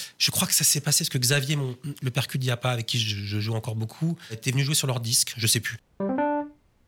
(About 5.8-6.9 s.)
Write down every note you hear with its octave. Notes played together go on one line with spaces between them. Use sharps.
G3
C4
D4